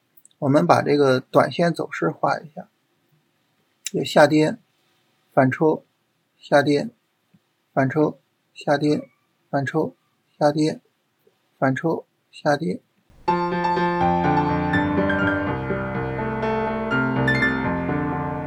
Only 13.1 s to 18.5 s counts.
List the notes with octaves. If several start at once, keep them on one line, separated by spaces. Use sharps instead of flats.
F3 A5
F3
A5
F3
F2 G5
D3 G5
A5
F2
G2 A6
G3
G6
G2 F6
G6
C2
G3
C2
A3
A3
A3
C3 F6
C2
A6
C7
C3 A6
F2
D3
D3